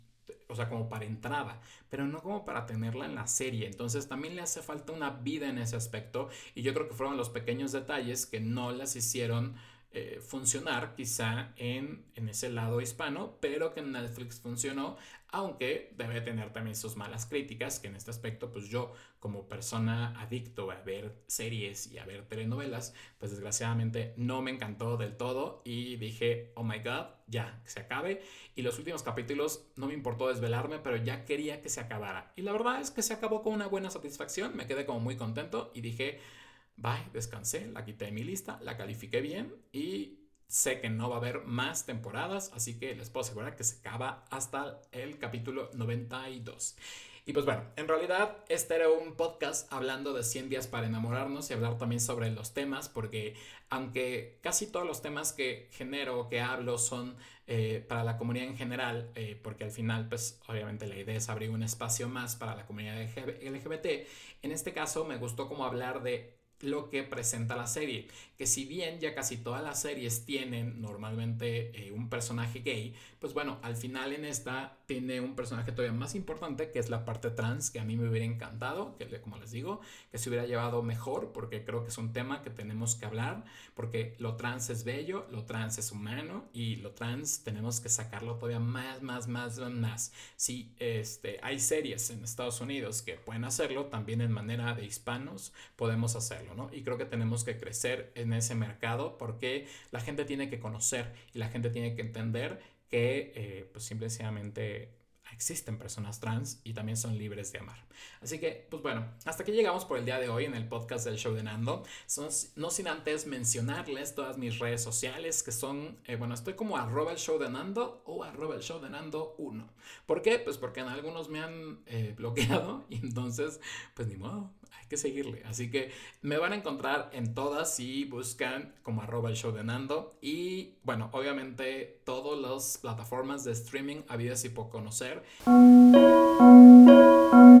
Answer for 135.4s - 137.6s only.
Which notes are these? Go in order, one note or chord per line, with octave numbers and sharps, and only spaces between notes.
B3
E4 C#5
B3
E4 C#5
B3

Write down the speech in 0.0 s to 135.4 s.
o sea, como para entrada, pero no como para tenerla en la serie. Entonces también le hace falta una vida en ese aspecto y yo creo que fueron los pequeños detalles que no las hicieron eh, funcionar quizá en, en, ese lado hispano, pero que en Netflix funcionó, aunque debe tener también sus malas críticas, que en este aspecto pues yo como persona adicto a ver series y a ver telenovelas, pues desgraciadamente no me encantó del todo y dije, oh my god, ya, que se acabe. Y los últimos capítulos no me importó desvelarme, pero ya quería que se acabara. Y la verdad es que se acabó con una buena satisfacción, me quedé como muy contento y dije, Bye, descansé, la quité de mi lista, la califiqué bien y sé que no va a haber más temporadas, así que les puedo asegurar que se acaba hasta el capítulo 92. Y pues bueno, en realidad este era un podcast hablando de 100 días para enamorarnos y hablar también sobre los temas, porque aunque casi todos los temas que genero, que hablo, son eh, para la comunidad en general, eh, porque al final, pues obviamente la idea es abrir un espacio más para la comunidad LGBT, en este caso me gustó como hablar de lo que presenta la serie. Que si bien ya casi todas las series tienen normalmente eh, un personaje gay, pues bueno, al final en esta tiene un personaje todavía más importante que es la parte trans, que a mí me hubiera encantado, que como les digo, que se hubiera llevado mejor, porque creo que es un tema que tenemos que hablar, porque lo trans es bello, lo trans es humano y lo trans tenemos que sacarlo todavía más, más, más, más. Si este, hay series en Estados Unidos que pueden hacerlo, también en manera de hispanos podemos hacerlo. Y creo que tenemos que crecer en ese mercado porque la gente tiene que conocer y la gente tiene que entender que eh, pues simplemente existen personas trans y también son libres de amar. Así que, pues bueno, hasta aquí llegamos por el día de hoy en el podcast del show de Nando. no sin antes mencionarles todas mis redes sociales que son, eh, bueno, estoy como arroba el show de Nando o arroba el show de Nando 1. ¿Por qué? Pues porque en algunos me han eh, bloqueado y entonces, pues ni modo, hay que seguirle. Así que me van a encontrar en todas si buscan como arroba el show de Nando. Y bueno, obviamente todas las plataformas de streaming habidas y por conocer